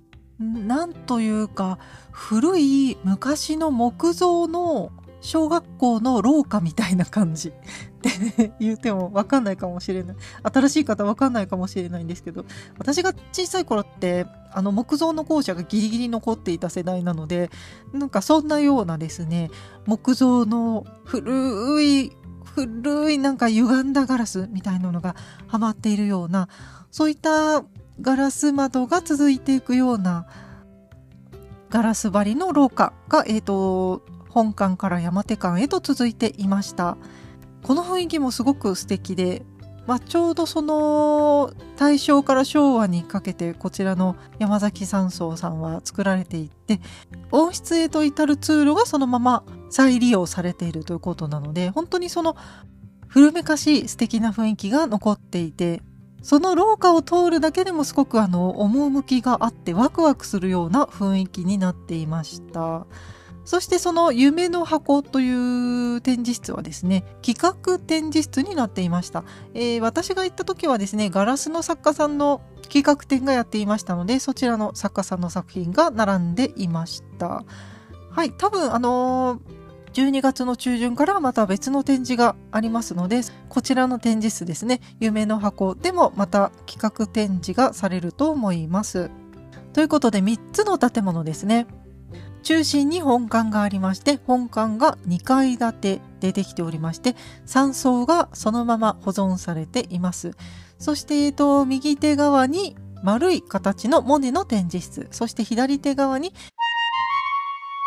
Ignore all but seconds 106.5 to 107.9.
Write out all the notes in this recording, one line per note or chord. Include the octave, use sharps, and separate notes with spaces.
A#5
A#5
C6
C#6
C#6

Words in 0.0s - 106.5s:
なんというか、古い昔の木造の小学校の廊下みたいな感じ。言ってもわかんないかもしれない。新しい方わかんないかもしれないんですけど、私が小さい頃って、あの木造の校舎がギリギリ残っていた世代なので、なんかそんなようなですね、木造の古い、古いなんか歪んだガラスみたいなのがはまっているような、そういったガラス窓が続いていくようなガラス張りの廊下が、えっ、ー、と、本館から山手館へと続いていました。この雰囲気もすごく素敵で、まあ、ちょうどその大正から昭和にかけてこちらの山崎山荘さんは作られていって温室へと至る通路がそのまま再利用されているということなので本当にその古めかしい素敵な雰囲気が残っていてその廊下を通るだけでもすごくあの趣があってワクワクするような雰囲気になっていました。そしてその夢の箱という展示室はですね、企画展示室になっていました。えー、私が行った時はですね、ガラスの作家さんの企画展がやっていましたので、そちらの作家さんの作品が並んでいました。はい、多分あのー 12月の中旬からまた別の展示がありますので、こちらの展示室ですね、夢の箱でもまた企画展示がされると思います。ということで3つの建物ですね。中心に本館がありまして、本館が2階建てでできておりまして、3層がそのまま保存されています。そして、えっと、右手側に丸い形のモネの展示室、そして左手側に